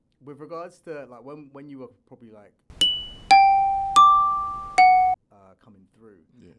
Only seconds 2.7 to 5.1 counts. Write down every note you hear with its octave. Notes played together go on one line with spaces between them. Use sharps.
F#7
G5
D6
F#5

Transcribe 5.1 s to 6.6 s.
uh, coming through, Yeah.